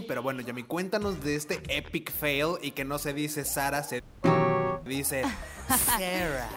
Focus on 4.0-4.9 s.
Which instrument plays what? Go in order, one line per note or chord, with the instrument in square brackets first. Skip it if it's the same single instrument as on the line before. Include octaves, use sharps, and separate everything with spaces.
[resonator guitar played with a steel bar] F#2 F#3 G4 [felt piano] B2 [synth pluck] D#3 E3 B3 [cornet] C#5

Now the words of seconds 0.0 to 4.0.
Pero bueno, Yami, cuéntanos de este epic fail y que no se dice Sara, se